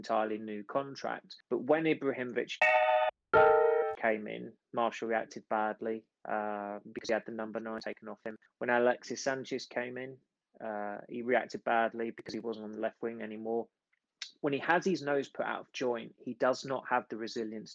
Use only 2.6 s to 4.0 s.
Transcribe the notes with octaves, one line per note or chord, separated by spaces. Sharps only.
D#5 F#5 A5
A4 A#4 D#5 G5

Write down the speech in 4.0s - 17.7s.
came in, Martial reacted badly uh, because he had the number nine taken off him. When Alexis Sanchez came in, uh, he reacted badly because he wasn't on the left wing anymore. When he has his nose put out of joint, he does not have the resilience